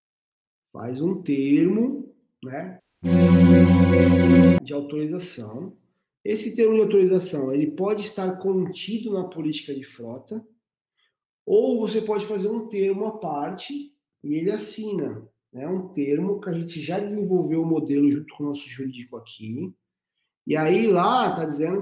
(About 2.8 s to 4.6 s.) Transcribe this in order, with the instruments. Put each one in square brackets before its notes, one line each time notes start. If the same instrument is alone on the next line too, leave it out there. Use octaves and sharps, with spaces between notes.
[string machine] F#2 F3 C4 B4 C#5 C#7